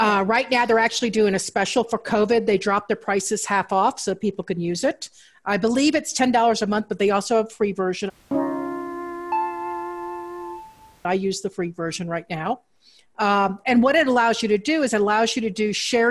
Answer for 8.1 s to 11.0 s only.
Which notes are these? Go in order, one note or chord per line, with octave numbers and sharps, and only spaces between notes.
C#4 D#4 F4
A5